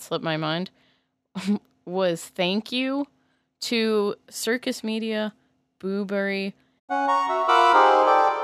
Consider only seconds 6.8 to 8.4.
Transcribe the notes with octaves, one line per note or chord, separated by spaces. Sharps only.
C#4 F#5
A#5 C#6
F#4 E5
F4 A#4 F#5 B5 D6 E6
D#4 G4 G#4 C5
A4 D5 G5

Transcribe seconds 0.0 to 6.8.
slipped my mind, was thank you to Circus Media, Booberry,